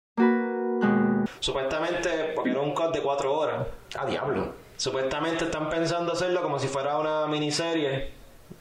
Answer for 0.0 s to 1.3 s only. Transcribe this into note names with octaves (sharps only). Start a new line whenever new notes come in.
A#3 F#4 B4
D#2 B2 G#3 F#6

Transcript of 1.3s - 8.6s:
Supuestamente, porque era un cut de 4 horas. ¡A diablo! Supuestamente están pensando hacerlo como si fuera una miniserie.